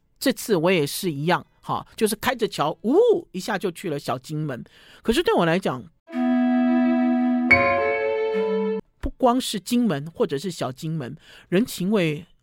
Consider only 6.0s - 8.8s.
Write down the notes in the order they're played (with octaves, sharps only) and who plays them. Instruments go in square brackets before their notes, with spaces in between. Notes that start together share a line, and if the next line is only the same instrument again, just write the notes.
[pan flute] B3 [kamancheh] E4
[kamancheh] F4 [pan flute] C#5 [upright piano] C#7
[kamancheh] A4
[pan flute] G3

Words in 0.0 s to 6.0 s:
这次我也是一样，哈，就是开着桥，呜一下就去了小金门。可是对我来讲，